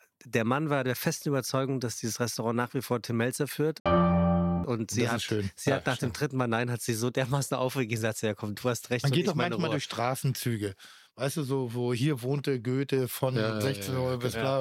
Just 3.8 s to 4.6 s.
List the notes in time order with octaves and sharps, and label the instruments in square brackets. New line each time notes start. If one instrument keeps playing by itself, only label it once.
[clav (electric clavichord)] F2 D5 G5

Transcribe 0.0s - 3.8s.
der Mann war der festen Überzeugung, dass dieses Restaurant nach wie vor Tim Melzer führt